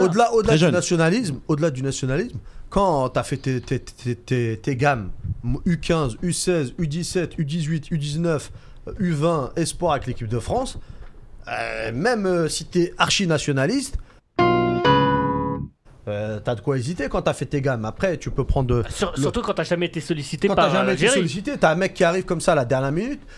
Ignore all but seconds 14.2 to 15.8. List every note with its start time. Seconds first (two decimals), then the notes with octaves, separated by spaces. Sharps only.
14.39 B1 G2 B2 F4
14.84 D1 C#2 C#3 B4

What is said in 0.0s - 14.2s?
au-delà, du jeune. nationalisme, au-delà du nationalisme, quand tu as fait tes, tes, tes, tes- tes gammes U15, U16, U17, U18, U19, U20, Espoir avec l'équipe de France, euh, même euh, si tu es archi nationaliste,